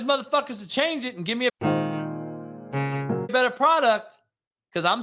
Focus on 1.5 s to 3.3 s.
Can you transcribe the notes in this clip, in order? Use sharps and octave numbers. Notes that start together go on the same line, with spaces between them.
A#2 D#3 G#3 C4 F4 C5
C#3
A#2 F#3 A#3